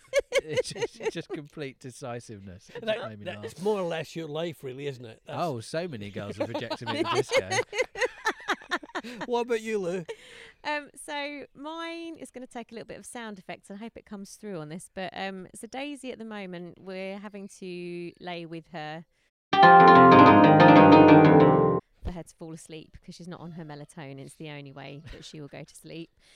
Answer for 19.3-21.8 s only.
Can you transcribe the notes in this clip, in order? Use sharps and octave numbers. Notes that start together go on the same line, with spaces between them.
G4
F3 F4
F2
F4
C3
G#2 D#4
D4
G#2 D#4
D#3
F3 D#4
D4
G2 D#4
D3 D#4
D#3 D4
F2
C3